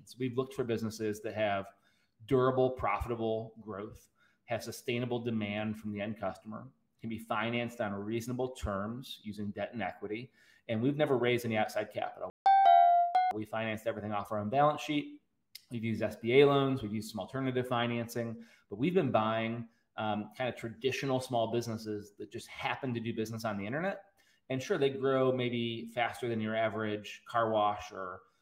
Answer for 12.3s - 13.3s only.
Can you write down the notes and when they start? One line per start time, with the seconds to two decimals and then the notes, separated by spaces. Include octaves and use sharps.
12.46 G5
12.66 F5
13.15 F#5